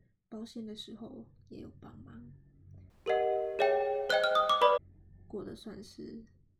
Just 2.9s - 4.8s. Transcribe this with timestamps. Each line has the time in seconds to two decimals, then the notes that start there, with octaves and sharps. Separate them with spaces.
3.06 G4 A#4 D#5 F#5
3.59 G#4 C#5 E5 G5
4.10 C5 D#5 G5 F#6
4.24 F6
4.35 D#6
4.49 D6
4.61 B4 D5 B5